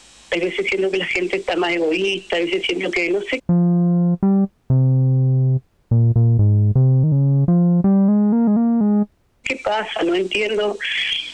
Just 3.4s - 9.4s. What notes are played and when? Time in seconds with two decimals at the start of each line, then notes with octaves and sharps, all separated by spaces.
3.49 F3
4.23 G3
4.70 C3
5.91 A#2
6.16 A#2
6.39 G#2
6.75 C3
7.03 D#3
7.12 C#3
7.48 F3
7.84 G3
8.08 G#3
8.32 A#3
8.47 G#3
8.56 A#3
8.81 G#3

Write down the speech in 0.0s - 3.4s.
Hay veces siento que la gente está más egoísta, hay veces siento que no sé